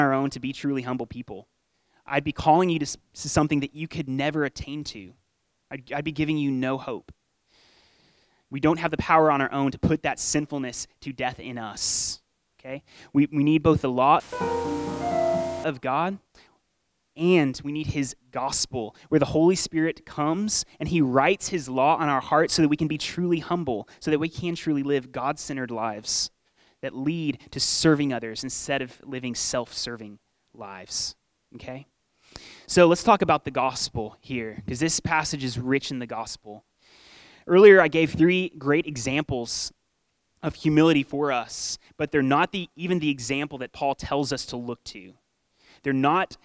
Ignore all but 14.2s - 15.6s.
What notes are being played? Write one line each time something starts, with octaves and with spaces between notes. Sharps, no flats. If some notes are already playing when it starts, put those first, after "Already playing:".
B4
F2 A#4
D3
F2
F5
F3 E5
F2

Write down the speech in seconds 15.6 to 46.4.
of God and we need his gospel, where the Holy Spirit comes and he writes his law on our hearts so that we can be truly humble, so that we can truly live God centered lives that lead to serving others instead of living self serving lives. Okay? So let's talk about the gospel here, because this passage is rich in the gospel. Earlier, I gave three great examples of humility for us, but they're not the, even the example that Paul tells us to look to. They're not